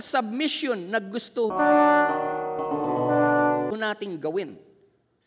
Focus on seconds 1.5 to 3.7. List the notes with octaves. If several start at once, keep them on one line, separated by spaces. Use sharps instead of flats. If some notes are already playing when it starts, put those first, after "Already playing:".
Already playing: D#3 F#3 A#3
D4
D#3
D#3
D3
B2
B2
D4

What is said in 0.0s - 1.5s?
submission na gusto